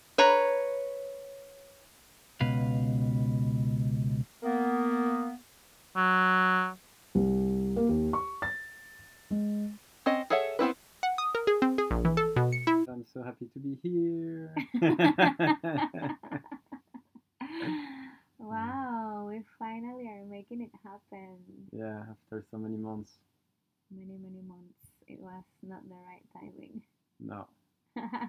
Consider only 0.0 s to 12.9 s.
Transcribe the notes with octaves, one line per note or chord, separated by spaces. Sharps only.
B4 C#5 A#5
C#2 B2 B4 F5
A#3 B3
F#3
C2
A#3
D#2
C#6
A6
G#3
C4 C#4 D#5
G#4 A4 C#5 E5 F#5
B3 C4 E4 B4
F#5
D#6
A#4
G#4
C4
G#4
A#1
E3
A4
B2
C#7
E4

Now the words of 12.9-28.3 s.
I'm so happy to be here. wow, we finally are making it happen. Yeah, after so many months. Many, many months. It was not the right timing. No.